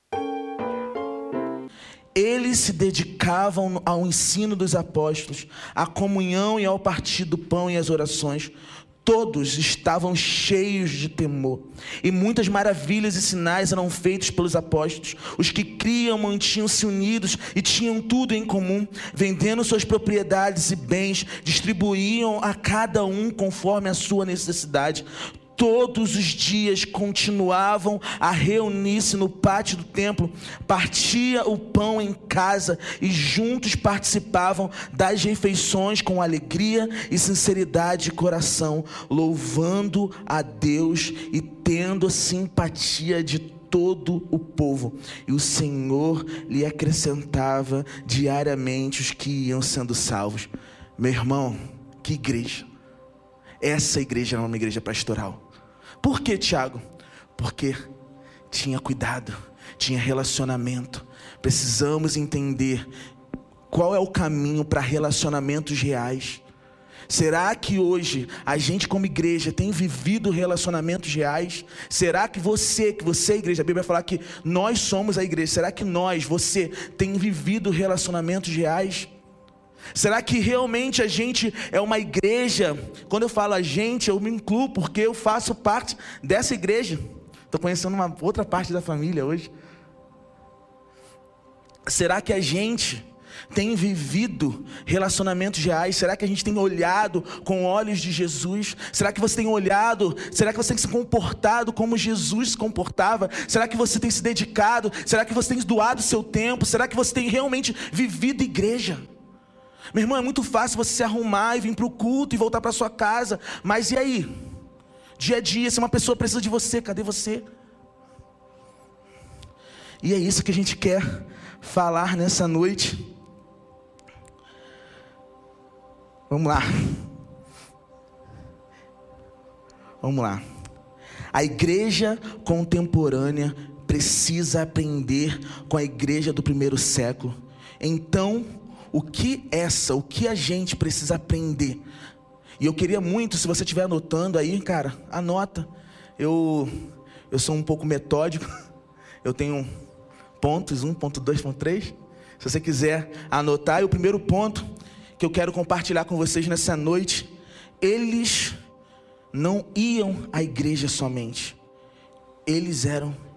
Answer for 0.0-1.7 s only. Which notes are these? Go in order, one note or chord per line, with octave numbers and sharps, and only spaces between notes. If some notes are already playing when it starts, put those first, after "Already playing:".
C#4 A4 A#4 G5
A#1 A#3 B4 G5
C#4 A4 F5 C6
C3 C4 E4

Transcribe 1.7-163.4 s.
Eles se dedicavam ao ensino dos apóstolos, à comunhão e ao partir do pão e às orações. Todos estavam cheios de temor, e muitas maravilhas e sinais eram feitos pelos apóstolos. Os que criam mantinham-se unidos e tinham tudo em comum, vendendo suas propriedades e bens, distribuíam a cada um conforme a sua necessidade todos os dias continuavam a reunir-se no pátio do templo, partia o pão em casa e juntos participavam das refeições com alegria e sinceridade de coração, louvando a Deus e tendo simpatia de todo o povo. E o Senhor lhe acrescentava diariamente os que iam sendo salvos. Meu irmão, que igreja! Essa igreja era uma igreja pastoral. Por que, Tiago? Porque tinha cuidado, tinha relacionamento. Precisamos entender qual é o caminho para relacionamentos reais. Será que hoje a gente como igreja tem vivido relacionamentos reais? Será que você, que você é igreja, a Bíblia vai falar que nós somos a igreja. Será que nós, você tem vivido relacionamentos reais? Será que realmente a gente é uma igreja? Quando eu falo a gente, eu me incluo porque eu faço parte dessa igreja. Estou conhecendo uma outra parte da família hoje. Será que a gente tem vivido relacionamentos reais? Será que a gente tem olhado com olhos de Jesus? Será que você tem olhado? Será que você tem se comportado como Jesus se comportava? Será que você tem se dedicado? Será que você tem doado seu tempo? Será que você tem realmente vivido igreja? Meu irmão, é muito fácil você se arrumar e vir para o culto e voltar para sua casa. Mas e aí? Dia a dia, se uma pessoa precisa de você, cadê você? E é isso que a gente quer falar nessa noite. Vamos lá. Vamos lá. A igreja contemporânea precisa aprender com a igreja do primeiro século. Então, o que essa, o que a gente precisa aprender. E eu queria muito, se você estiver anotando aí, cara, anota. Eu, eu sou um pouco metódico, eu tenho pontos, um, ponto dois, ponto três. Se você quiser anotar, e o primeiro ponto que eu quero compartilhar com vocês nessa noite, eles não iam à igreja somente, eles eram